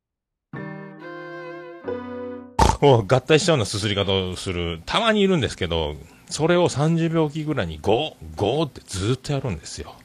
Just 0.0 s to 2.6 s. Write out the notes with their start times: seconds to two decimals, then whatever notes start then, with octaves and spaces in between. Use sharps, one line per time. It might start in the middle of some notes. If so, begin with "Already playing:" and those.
0.53 D#3 G3 A6
1.01 F4 C5
1.84 F#2 B3 B4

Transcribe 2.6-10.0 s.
合体したようなすすり方をする、たまにいるんですけど、それを30秒おきぐらいにゴー、ゴーってずっとやるんですよ。